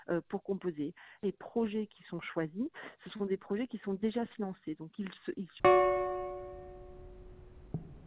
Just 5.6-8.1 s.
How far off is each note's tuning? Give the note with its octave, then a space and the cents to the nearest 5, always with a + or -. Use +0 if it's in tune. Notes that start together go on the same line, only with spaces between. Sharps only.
F#4 -25 D5 -40